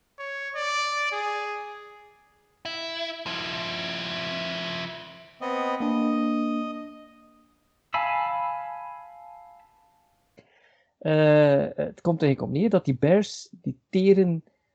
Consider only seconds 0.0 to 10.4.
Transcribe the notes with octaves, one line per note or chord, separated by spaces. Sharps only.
C#5
D5
G#4
E4
F3 E4
B3 C4 D#5
A#3 D4 D#5
F5 G#5 A5 B5 E6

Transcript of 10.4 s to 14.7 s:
Uh, het komt eigenlijk op neer dat die Bears, die teren